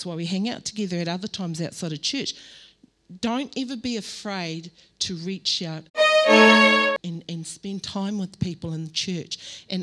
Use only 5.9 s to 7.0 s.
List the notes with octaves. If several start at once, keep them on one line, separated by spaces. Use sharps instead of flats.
D#5
A3 D#4 A4 C#5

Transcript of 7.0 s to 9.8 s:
and, and spend time with people in the church and